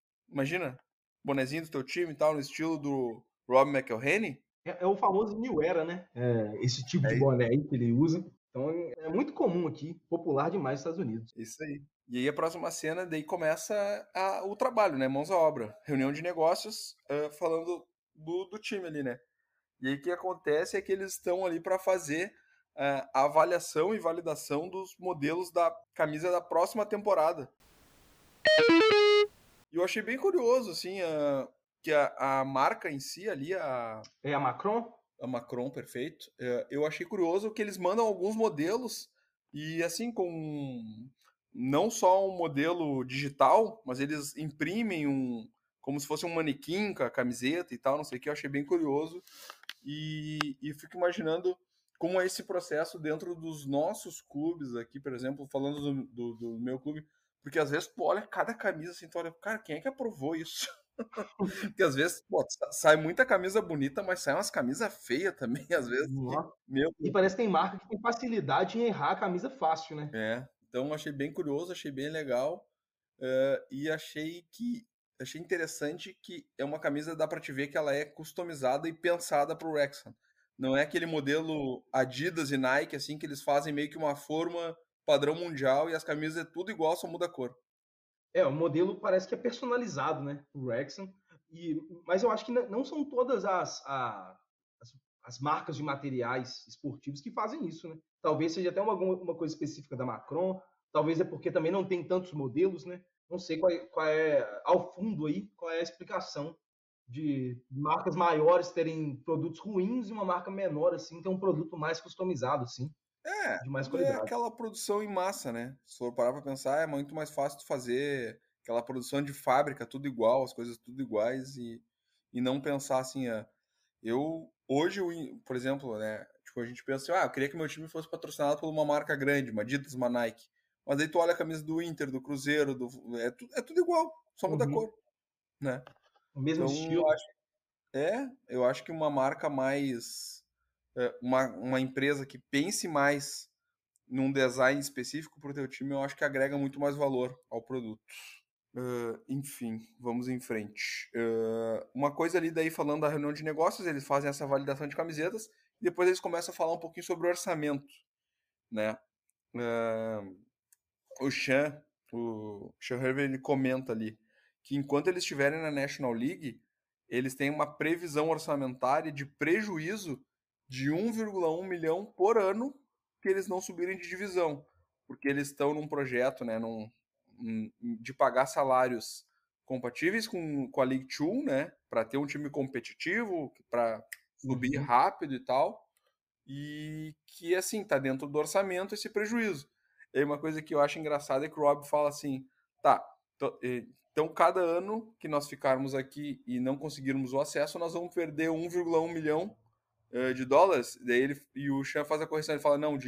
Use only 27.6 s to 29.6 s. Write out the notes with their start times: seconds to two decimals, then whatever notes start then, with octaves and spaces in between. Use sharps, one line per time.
28.47 D#5
28.58 A#4
28.69 E4
28.80 A4
28.92 G#4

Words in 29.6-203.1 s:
E eu achei bem curioso, assim, uh, que a, a marca em si ali, a... É a Macron? A Macron, perfeito. eu achei curioso que eles mandam alguns modelos e assim, com não só um modelo digital, mas eles imprimem um como se fosse um manequim com a camiseta e tal, não sei o que, eu achei bem curioso. E, e fico imaginando como é esse processo dentro dos nossos clubes aqui, por exemplo, falando do, do, do meu clube, porque às vezes tu olha cada camisa assim, tu olha, cara, quem é que aprovou isso? Porque às vezes pô, sai muita camisa bonita, mas sai umas camisas feias também, às vezes. Meu... E parece que tem marca que tem facilidade em errar a camisa fácil, né? É. Então achei bem curioso, achei bem legal. Uh, e achei que achei interessante que é uma camisa dá para te ver que ela é customizada e pensada para o Wrexham. Não é aquele modelo Adidas e Nike assim que eles fazem meio que uma forma padrão mundial e as camisas é tudo igual, só muda a cor. É, o modelo parece que é personalizado, né? O Rexon. E, mas eu acho que não são todas as, as, as, marcas de materiais esportivos que fazem isso, né? Talvez seja até uma, uma coisa específica da Macron, talvez é porque também não tem tantos modelos, né? Não sei qual é, qual é ao fundo aí, qual é a explicação de marcas maiores terem produtos ruins e uma marca menor, assim, ter um produto mais customizado, assim. É, de mais é qualidade. é aquela produção em massa, né? Se for parar para pensar, é muito mais fácil de fazer aquela produção de fábrica, tudo igual, as coisas tudo iguais e, e não pensar assim, ah, eu hoje, por exemplo, né, tipo, a gente pensa assim, ah, eu queria que meu time fosse patrocinado por uma marca grande, uma Adidas, uma Nike. Mas aí tu olha a camisa do Inter, do Cruzeiro, do, é, tudo, é tudo igual, só muda uhum. a cor, né? O mesmo então, estilo. Eu acho, é, eu acho que uma marca mais uma, uma empresa que pense mais num design específico para o teu time, eu acho que agrega muito mais valor ao produto. Uh, enfim, vamos em frente. Uh, uma coisa ali daí falando da reunião de negócios, eles fazem essa validação de camisetas e depois eles começam a falar um pouquinho sobre o orçamento, né? Uh, o Sean, o Sean Hervey, ele comenta ali que enquanto eles estiverem na National League, eles têm uma previsão orçamentária de prejuízo de 1,1 milhão por ano que eles não subirem de divisão, porque eles estão num projeto, né, num, de pagar salários compatíveis com, com a League Two, né, para ter um time competitivo, para subir uhum. rápido e tal, e que assim tá dentro do orçamento esse prejuízo. E uma coisa que eu acho engraçada é que o Rob fala assim, tá, então cada ano que nós ficarmos aqui e não conseguirmos o acesso, nós vamos perder 1,1 milhão uh, de dólares, daí ele, e o Chan faz a correção, ele fala, não, de